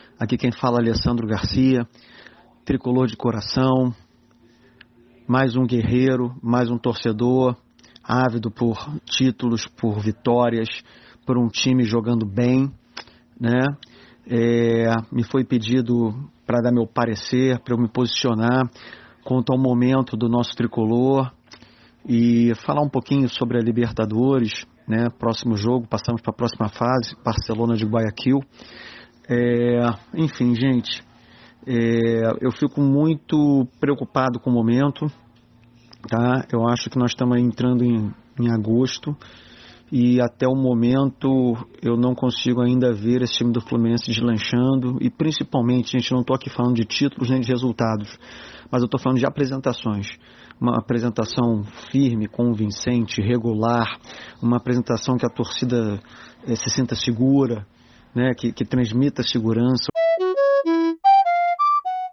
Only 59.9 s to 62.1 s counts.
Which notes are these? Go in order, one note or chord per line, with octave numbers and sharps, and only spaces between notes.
E5
F#4
C#5
E4
G5
F5
D6
F#5